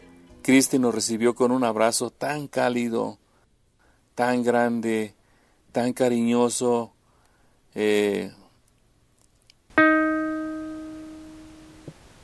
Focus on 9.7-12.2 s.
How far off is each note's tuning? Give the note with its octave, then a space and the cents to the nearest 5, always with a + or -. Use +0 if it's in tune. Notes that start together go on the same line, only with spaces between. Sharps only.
D#4 +10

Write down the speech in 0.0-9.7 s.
Cristi nos recibió con un abrazo tan cálido, tan grande, tan cariñoso. eh,